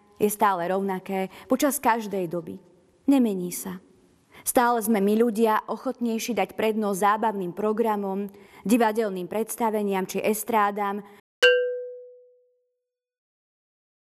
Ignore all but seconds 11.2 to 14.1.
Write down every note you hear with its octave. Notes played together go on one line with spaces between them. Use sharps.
B4 G6 F7